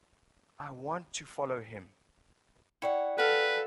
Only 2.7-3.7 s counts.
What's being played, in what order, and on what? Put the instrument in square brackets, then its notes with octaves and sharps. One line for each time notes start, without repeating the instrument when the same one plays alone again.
[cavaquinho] E4 C#5 F#5 [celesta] D5 G5 C#7
[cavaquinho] F#4 F5 [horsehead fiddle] A4 [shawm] B4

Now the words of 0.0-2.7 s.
I want to follow him.